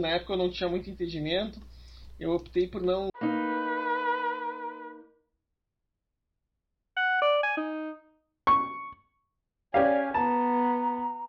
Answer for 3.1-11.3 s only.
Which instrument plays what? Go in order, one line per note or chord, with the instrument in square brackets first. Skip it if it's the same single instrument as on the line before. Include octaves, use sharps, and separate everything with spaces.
[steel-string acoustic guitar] A#3 D#4 [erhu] B4
[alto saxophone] F#5
D5
G#5
D#4
[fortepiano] C#6
[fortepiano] C#4 G4 F5 [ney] D5 [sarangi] G#5
[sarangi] B3 [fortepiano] A5 [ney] A#5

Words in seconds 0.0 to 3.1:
Na época eu não tinha muito entendimento. Eu optei por não,